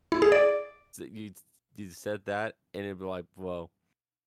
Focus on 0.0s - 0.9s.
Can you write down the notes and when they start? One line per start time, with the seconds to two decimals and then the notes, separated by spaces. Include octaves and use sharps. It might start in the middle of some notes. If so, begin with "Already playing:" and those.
0.12 E4
0.22 G#4
0.32 D5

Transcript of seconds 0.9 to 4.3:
you, you said that, and it'd be like, whoa.